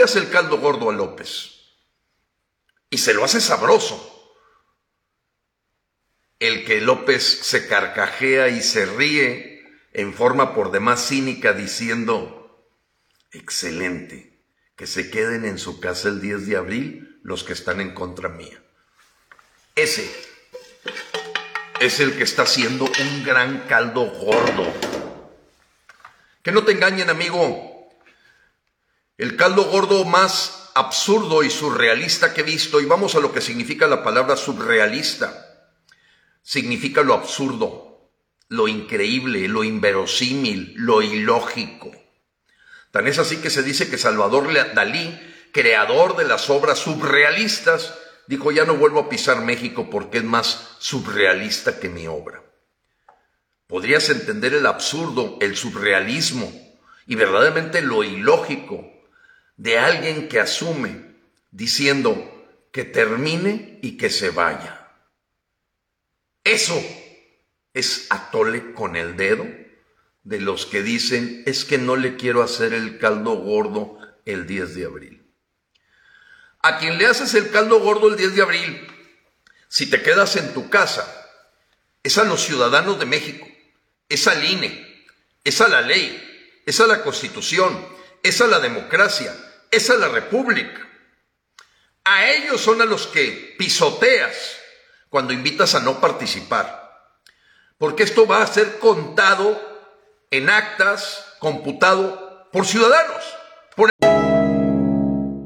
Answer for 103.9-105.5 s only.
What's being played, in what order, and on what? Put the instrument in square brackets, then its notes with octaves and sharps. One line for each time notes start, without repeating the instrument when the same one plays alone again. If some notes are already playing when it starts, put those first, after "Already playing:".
[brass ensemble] C#2 D#3 [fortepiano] E4 G#4 [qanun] E5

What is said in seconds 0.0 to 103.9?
le hace el caldo gordo a López? Y se lo hace sabroso. El que López se carcajea y se ríe en forma por demás cínica diciendo, excelente. Que se queden en su casa el 10 de abril los que están en contra mía. Ese es el que está haciendo un gran caldo gordo. Que no te engañen, amigo. El caldo gordo más absurdo y surrealista que he visto, y vamos a lo que significa la palabra surrealista, significa lo absurdo, lo increíble, lo inverosímil, lo ilógico. Tan es así que se dice que Salvador Dalí, creador de las obras surrealistas, dijo, ya no vuelvo a pisar México porque es más surrealista que mi obra. Podrías entender el absurdo, el surrealismo y verdaderamente lo ilógico de alguien que asume diciendo que termine y que se vaya. Eso es atole con el dedo de los que dicen es que no le quiero hacer el caldo gordo el 10 de abril. A quien le haces el caldo gordo el 10 de abril, si te quedas en tu casa, es a los ciudadanos de México, es al INE, es a la ley, es a la constitución, es a la democracia, es a la república. A ellos son a los que pisoteas cuando invitas a no participar. Porque esto va a ser contado en actas, computado por ciudadanos, por